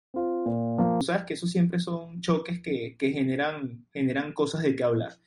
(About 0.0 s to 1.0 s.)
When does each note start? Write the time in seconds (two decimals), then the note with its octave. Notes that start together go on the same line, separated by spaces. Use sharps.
0.14 C4 F4
0.46 A#2
0.78 F3 A#3 F4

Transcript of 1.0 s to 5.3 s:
sabes que eso siempre son choques que, que, generan, generan cosas de qué hablar.